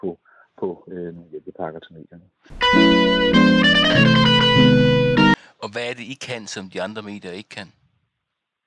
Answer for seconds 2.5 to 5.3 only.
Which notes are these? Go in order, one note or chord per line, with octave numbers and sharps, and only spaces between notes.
B4
F#3 A3 C#4 E4
F3 G#3 B3 D4 C5
D5
D5
D#5
C5
C3 E3 A3 C#5
C5
C5
B4
B4
C3 D#3 G#3 B3
D3 G3 B3 D#4 A#4